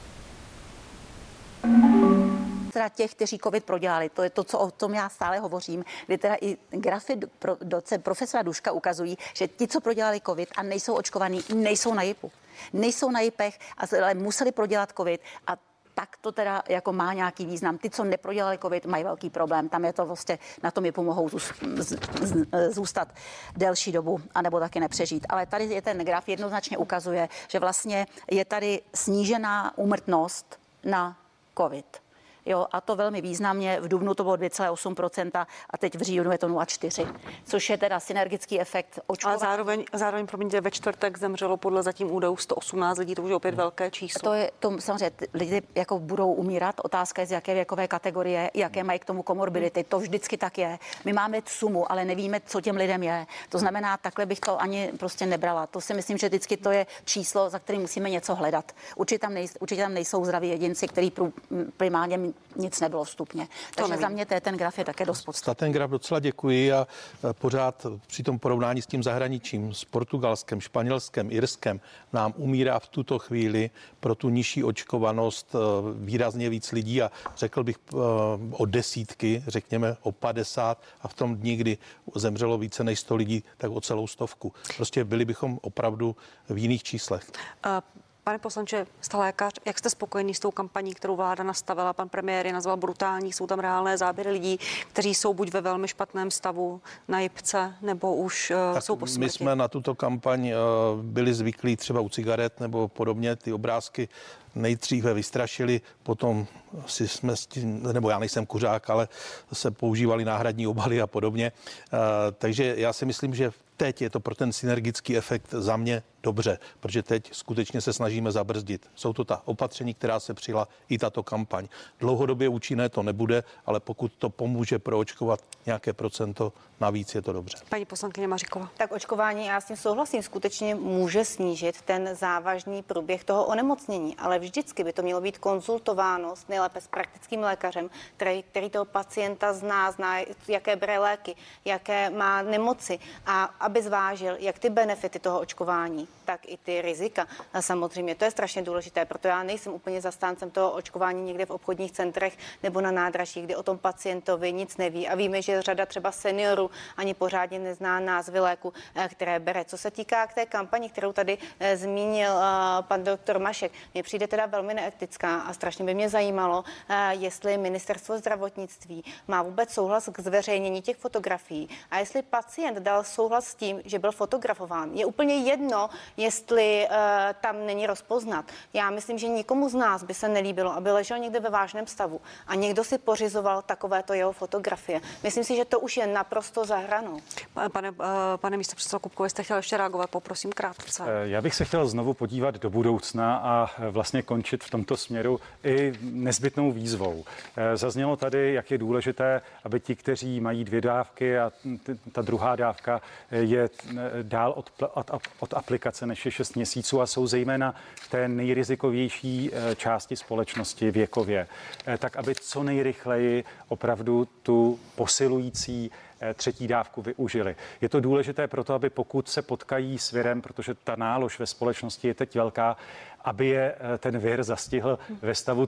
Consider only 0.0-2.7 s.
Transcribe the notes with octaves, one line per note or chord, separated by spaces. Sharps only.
A#3
B3
C#4
G4
G3